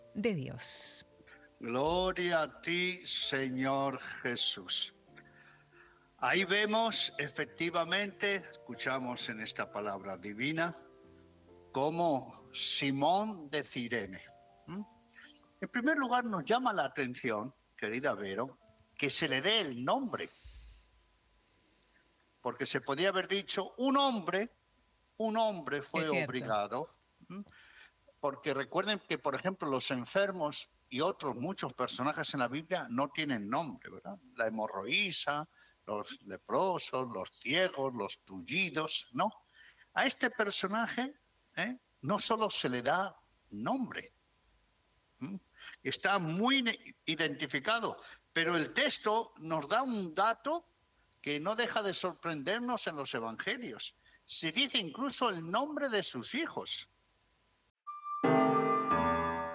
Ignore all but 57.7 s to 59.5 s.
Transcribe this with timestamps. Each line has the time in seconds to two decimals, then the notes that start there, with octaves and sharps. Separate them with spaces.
57.87 D6
58.23 C3 D#3 A3
58.91 E2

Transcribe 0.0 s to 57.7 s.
de Dios. Gloria a ti, Señor Jesús. Ahí vemos efectivamente, escuchamos en esta palabra divina, como Simón de Cirene. En primer lugar, nos llama la atención, querida Vero, que se le dé el nombre. Porque se podía haber dicho un hombre, un hombre fue obligado. Porque recuerden que, por ejemplo, los enfermos y otros muchos personajes en la Biblia no tienen nombre, ¿verdad? La hemorroísa, los leprosos, los ciegos, los tullidos, no. A este personaje ¿eh? no solo se le da nombre, está muy identificado, pero el texto nos da un dato que no deja de sorprendernos en los evangelios. Se dice incluso el nombre de sus hijos.